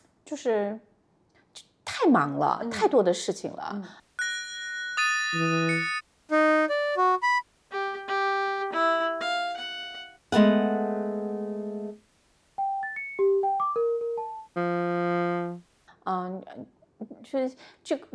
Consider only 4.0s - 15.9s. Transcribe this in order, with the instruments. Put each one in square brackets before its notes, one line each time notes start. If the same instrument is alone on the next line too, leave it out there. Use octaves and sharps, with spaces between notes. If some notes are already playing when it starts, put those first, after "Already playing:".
[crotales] F#6 A#6
D#6 A6 D#7
[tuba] E3
[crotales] C#7
[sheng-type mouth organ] D#4
D5
F#4
B5
[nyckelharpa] G4
G4
E4
F5
F#5
[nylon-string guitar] G#3 A3 B3 F#5
[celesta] G5
A6
C#7
G4
G5
D6
A#4
A#4
A5
[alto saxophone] F3